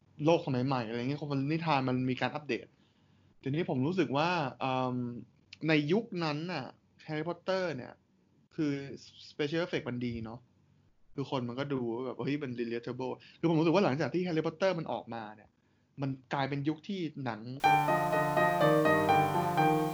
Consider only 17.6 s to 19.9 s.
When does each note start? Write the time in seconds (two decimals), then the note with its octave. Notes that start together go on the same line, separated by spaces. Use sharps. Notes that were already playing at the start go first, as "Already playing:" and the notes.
17.64 D3 G5
17.88 F3 D#5
18.12 D3 D#5
18.37 F3 D#5
18.61 D#3 D5
18.85 G2 D#5
19.09 D3 G5
19.34 F3
19.57 D#3 G5